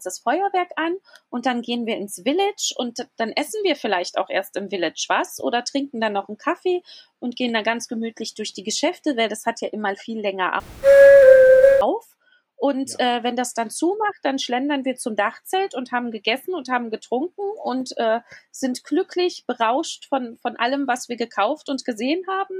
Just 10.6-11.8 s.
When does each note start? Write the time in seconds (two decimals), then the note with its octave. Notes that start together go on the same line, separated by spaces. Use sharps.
10.84 C#5
11.22 C5
11.62 C#5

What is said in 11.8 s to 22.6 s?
auf. Und ja. äh, wenn das dann zumacht, dann schlendern wir zum Dachzelt und haben gegessen und haben getrunken und äh, sind glücklich, berauscht von, von allem, was wir gekauft und gesehen haben